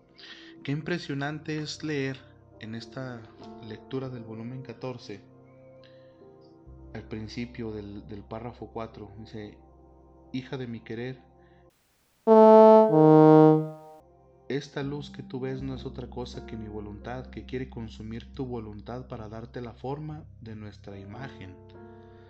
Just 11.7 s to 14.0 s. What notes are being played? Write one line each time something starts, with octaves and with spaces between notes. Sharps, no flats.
A3
D#3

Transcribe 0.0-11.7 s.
Qué impresionante es leer en esta lectura del volumen 14, al principio del, párrafo 4, dice, hija de mi querer,